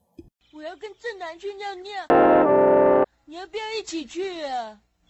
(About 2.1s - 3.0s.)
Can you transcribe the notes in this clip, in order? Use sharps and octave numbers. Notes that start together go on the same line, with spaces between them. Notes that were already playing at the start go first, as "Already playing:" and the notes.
Already playing: D#2 D#3 G#3 C4 F4
F2 C3 G3 D4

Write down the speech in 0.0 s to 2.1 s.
我要跟正南去尿尿。